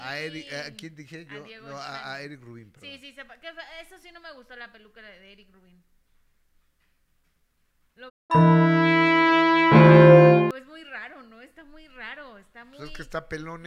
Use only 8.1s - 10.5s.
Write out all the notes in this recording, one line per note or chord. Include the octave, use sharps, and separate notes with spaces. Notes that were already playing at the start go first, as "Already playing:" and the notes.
E3 E4 B5
D#3 A3 F4 G4 C5